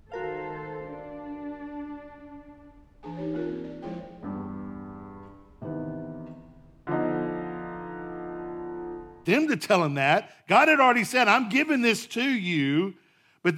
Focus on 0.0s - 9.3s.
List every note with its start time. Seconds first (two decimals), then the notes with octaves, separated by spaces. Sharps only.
0.12 D#3 F#4 A4 A#4 C5 F5
0.87 D4
3.03 E3 D4 G#4 G#5
3.17 D#4 G4 C#5
3.34 A#3 C4 F4 A#4
3.64 D5
3.82 F3 G#3 E4 G#4 C5 G5
4.22 E2 G2 G3
5.62 C3 D#3 E3 B3
6.87 D3 F3 B3 D#4